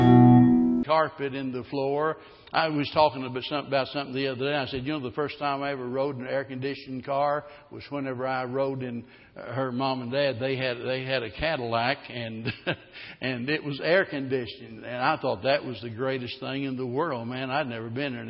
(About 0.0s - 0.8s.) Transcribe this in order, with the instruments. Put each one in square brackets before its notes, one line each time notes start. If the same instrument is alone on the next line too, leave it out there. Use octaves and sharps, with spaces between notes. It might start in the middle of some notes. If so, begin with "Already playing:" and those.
Already playing: [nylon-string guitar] B2 [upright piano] F#3 E4